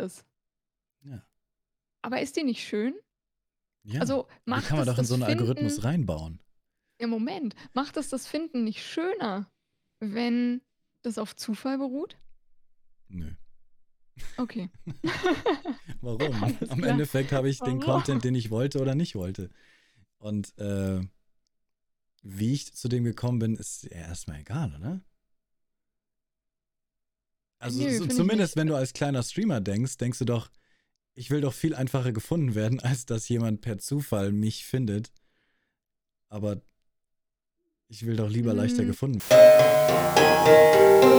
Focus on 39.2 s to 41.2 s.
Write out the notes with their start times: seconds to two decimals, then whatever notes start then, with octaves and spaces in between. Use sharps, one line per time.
39.31 D3 D#5
39.59 D3
39.88 F2
40.16 D#3 G#5
40.46 D#3
40.73 G2
41.02 C4